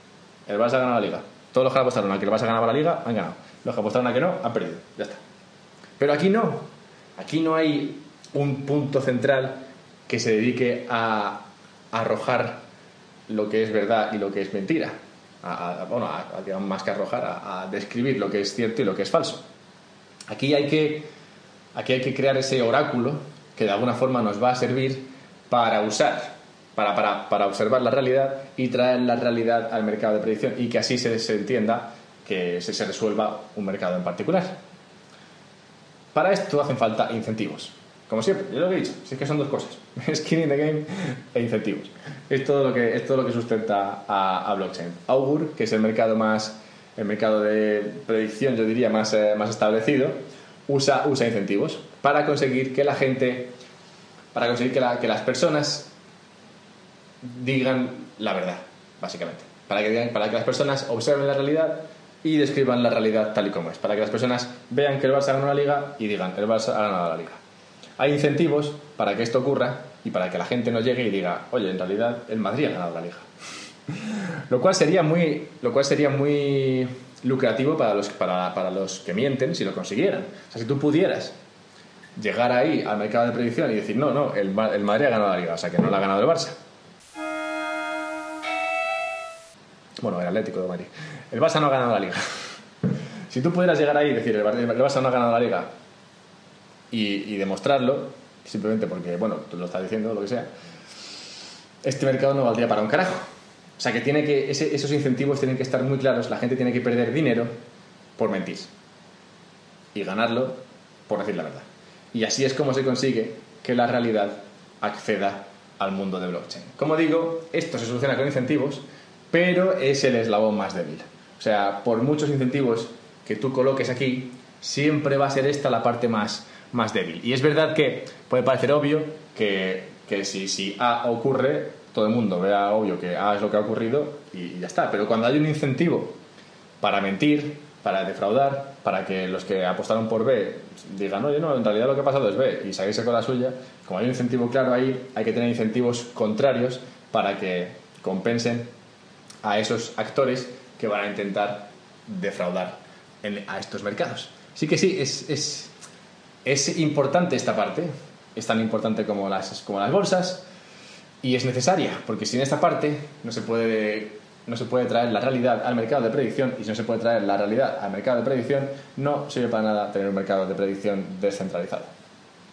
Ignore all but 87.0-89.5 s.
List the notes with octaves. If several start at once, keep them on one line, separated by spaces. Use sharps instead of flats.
D#4 F5 G#5
E5 F#5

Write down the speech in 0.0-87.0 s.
el Barça ha ganado la liga. Todos los que apostaron a que el Barça ganaba la liga han ganado. Los que apostaron a que no, han perdido. Ya está. Pero aquí no. Aquí no hay un punto central que se dedique a arrojar lo que es verdad y lo que es mentira bueno, a, más que arrojar, a, describir lo que es cierto y lo que es falso. Aquí hay, que, aquí hay que crear ese oráculo que de alguna forma nos va a servir para usar, para, para, para observar la realidad y traer la realidad al mercado de predicción y que así se, se entienda que se, se resuelva un mercado en particular. Para esto hacen falta incentivos. Como siempre, yo lo he dicho, si es que son dos cosas, skin in the game e incentivos. Es todo lo que, es todo lo que sustenta a, blockchain. Augur, que es el mercado más, el mercado de predicción, yo diría, más, eh, más establecido, usa, usa incentivos para conseguir que la gente, para conseguir que, que las personas digan la verdad, básicamente. Para que, digan, para que las personas observen la realidad y describan la realidad tal y como es. Para que las personas vean que el Barça ganado la liga y digan, el Barça ha ganado la liga. Hay incentivos para que esto ocurra y para que la gente no llegue y diga, oye, en realidad el Madrid ha ganado la liga. lo, cual sería muy, lo cual sería muy lucrativo para los, para, para los que mienten si lo consiguieran. O sea, si tú pudieras llegar ahí al mercado de predicción y decir, no, no, el, Madrid ha ganado la liga, o sea, que no la ha ganado el Barça.